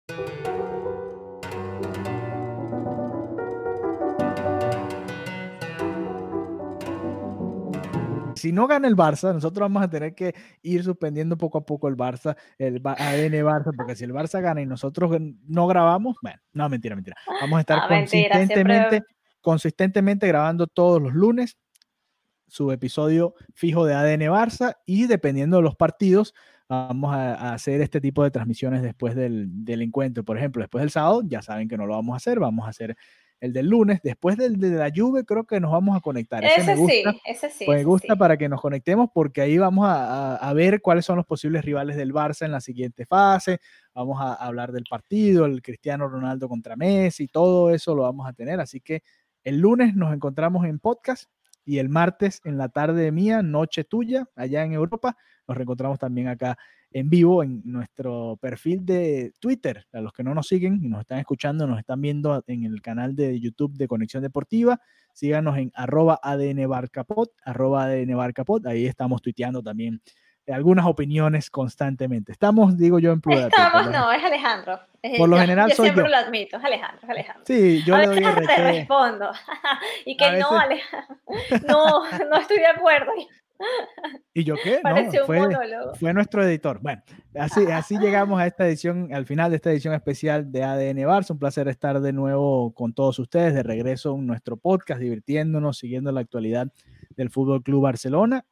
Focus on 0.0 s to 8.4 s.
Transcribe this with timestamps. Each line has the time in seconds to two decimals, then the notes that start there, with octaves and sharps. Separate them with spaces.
0.09 E3
0.18 G4 B4
0.27 D3
0.45 F#2 F#4 A#4
0.58 G4 B4
0.71 F#4 A#4
0.85 G4 B4
1.43 F#2
1.51 G2 F#4 A#4
1.78 E4 G4
1.83 F#2
1.94 G2
2.05 A#2 D4 F#4
2.31 D4 F#4
2.58 C#4 E4
2.72 B3 D4
2.86 B3 D4
2.98 B3 D4
3.11 C#4 E4
3.38 F#4 A#4
3.66 F#4 A#4
3.83 E4 G4
4.01 D4 F#4
4.19 G2 B3 D4
4.37 G2
4.45 D4 F#4
4.61 A#2
4.72 G2
4.90 F#2
5.08 E3
5.26 F#3
5.61 E3
5.79 F#2 E4 G4
6.06 F#4 A#4
6.32 E4 G4
6.59 D4 F#4
6.81 F#2
6.86 G2 C#4 E4
7.04 B3 D4
7.21 G3 B3
7.39 F#3 A#3
7.55 G3
7.66 D3 F#3
7.73 F#2
7.84 G2
7.93 A#2 C#3 E3
8.10 B2 D3